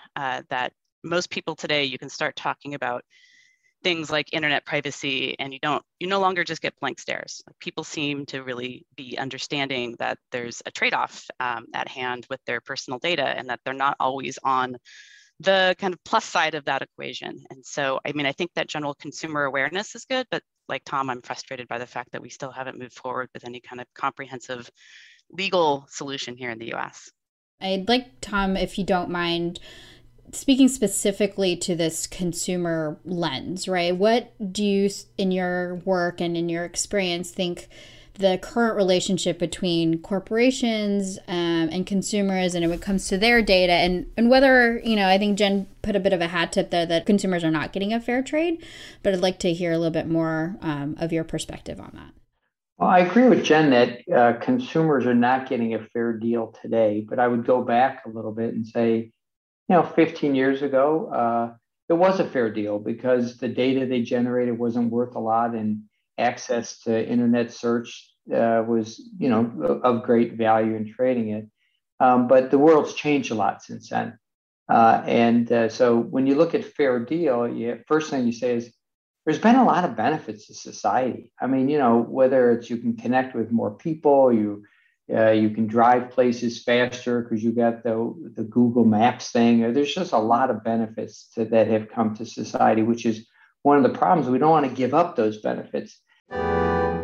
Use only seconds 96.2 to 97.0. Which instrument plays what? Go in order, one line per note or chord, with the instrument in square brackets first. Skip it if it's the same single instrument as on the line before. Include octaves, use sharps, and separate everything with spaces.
[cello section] E2 F3 [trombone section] A3 G#4 B4 [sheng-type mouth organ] B3 G4 D5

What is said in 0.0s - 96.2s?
Uh, that most people today, you can start talking about things like internet privacy and you don't you no longer just get blank stares. Like people seem to really be understanding that there's a trade-off um, at hand with their personal data and that they're not always on the kind of plus side of that equation. And so i mean i think that general consumer awareness is good but like tom i'm frustrated by the fact that we still haven't moved forward with any kind of comprehensive legal solution here in the us i'd like tom if you don't mind speaking specifically to this consumer lens, right? What do you, in your work and in your experience, think the current relationship between corporations um, and consumers and when it comes to their data and, and whether, you know, I think Jen put a bit of a hat tip there that consumers are not getting a fair trade, but I'd like to hear a little bit more um, of your perspective on that. Well, I agree with Jen that uh, consumers are not getting a fair deal today, but I would go back a little bit and say, you know, 15 years ago, uh, it was a fair deal because the data they generated wasn't worth a lot and access to internet search uh, was, you know, of great value in trading it. Um, but the world's changed a lot since then. Uh, and uh, so when you look at fair deal, you, first thing you say is there's been a lot of benefits to society. I mean, you know, whether it's you can connect with more people, you uh, you can drive places faster because you got the the Google Maps thing. There's just a lot of benefits to, that have come to society, which is one of the problems. We don't want to give up those benefits.